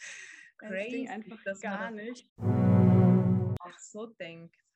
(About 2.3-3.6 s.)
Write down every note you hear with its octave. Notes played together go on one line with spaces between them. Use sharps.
G#2 B2 F#3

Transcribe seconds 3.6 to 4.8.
Auch so denkt.